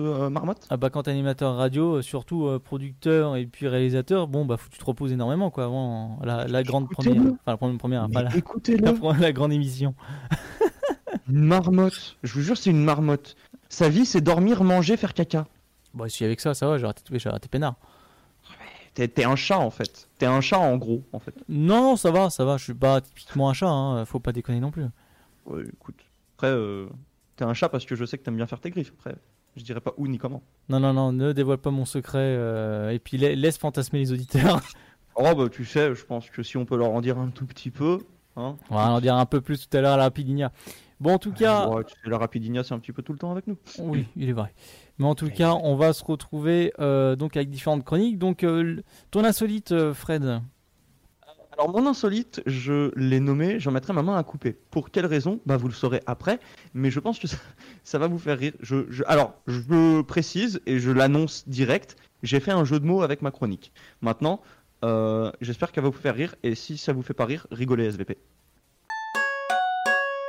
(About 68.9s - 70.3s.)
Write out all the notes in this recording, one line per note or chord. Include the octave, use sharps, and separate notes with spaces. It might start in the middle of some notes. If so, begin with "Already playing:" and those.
Already playing: A5
C#5
F#5
C#5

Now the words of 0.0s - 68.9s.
euh, marmotte? Ah bah quand animateur radio, euh, surtout euh, producteur et puis réalisateur, bon bah faut que tu te reposes énormément quoi avant la, la grande première, enfin la première, première pas la, grande émission. une marmotte. Je vous jure, c'est une marmotte. Sa vie, c'est dormir, manger, faire caca. Bon si avec ça ça va, j'ai raté, j'ai raté peinard. T'es t'es un chat en fait. T'es un chat en gros en fait. Non ça va, ça va, je suis pas typiquement un chat, hein, faut pas déconner non plus. Ouais, écoute. Après, euh, t'es un chat parce que je sais que t'aimes bien faire tes griffes. Après, je dirais pas où ni comment. Non non non, ne dévoile pas mon secret euh, et puis la- laisse fantasmer les auditeurs. Oh bah tu sais, je pense que si on peut leur en dire un tout petit peu, hein. On va en dire un peu plus tout à l'heure à la Rapidinia. Bon en tout cas, Ouais, tu sais, la Rapidinia, c'est un petit peu tout le temps avec nous. Oui, il est vrai. Mais en tout cas, on va se retrouver euh, donc avec différentes chroniques. Donc, euh, l- ton insolite, euh, Fred. Alors mon insolite, je l'ai nommé, j'en mettrai ma main à couper. Pour quelle raison? Bah vous le saurez après, mais je pense que ça, va vous faire rire. Je, alors, je précise et je l'annonce direct, j'ai fait un jeu de mots avec ma chronique. Maintenant, euh, j'espère qu'elle va vous faire rire, et si ça vous fait pas rire, rigolez SVP.